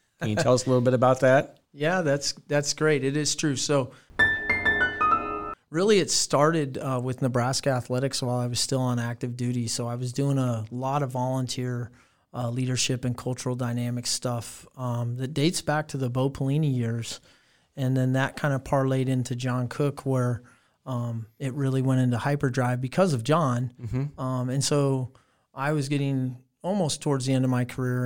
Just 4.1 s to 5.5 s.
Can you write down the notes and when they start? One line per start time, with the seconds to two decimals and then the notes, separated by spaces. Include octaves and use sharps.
4.19 A6
4.50 C7
4.65 A6
4.81 F#6
5.01 D#6
5.11 E6